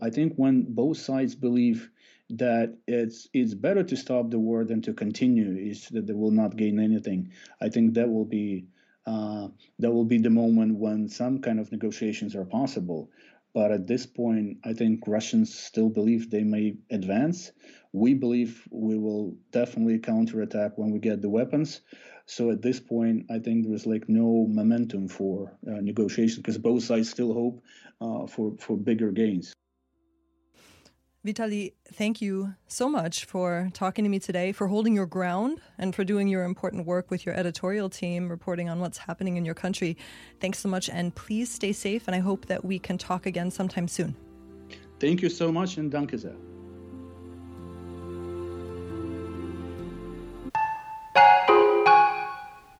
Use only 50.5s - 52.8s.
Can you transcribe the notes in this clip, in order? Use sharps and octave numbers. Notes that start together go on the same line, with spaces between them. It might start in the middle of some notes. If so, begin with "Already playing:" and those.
A5
C#5 F#5 G#5 A#5 F#6 C7
F4 G#4 C5 G5 B5
G5 G#5 C#6 F#6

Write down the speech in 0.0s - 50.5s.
I think when both sides believe that it's it's better to stop the war than to continue, is that they will not gain anything. I think that will be uh, that will be the moment when some kind of negotiations are possible. But at this point, I think Russians still believe they may advance. We believe we will definitely counterattack when we get the weapons. So at this point, I think there is like no momentum for uh, negotiations because both sides still hope uh, for for bigger gains. Vitali, thank you so much for talking to me today, for holding your ground, and for doing your important work with your editorial team, reporting on what's happening in your country. Thanks so much, and please stay safe. And I hope that we can talk again sometime soon. Thank you so much, and danke sehr.